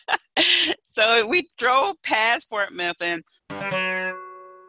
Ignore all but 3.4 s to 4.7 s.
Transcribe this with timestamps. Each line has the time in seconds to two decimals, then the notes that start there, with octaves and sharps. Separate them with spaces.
3.50 G2
3.60 G3
3.71 F#3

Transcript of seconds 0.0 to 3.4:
so we drove past Fort Mifflin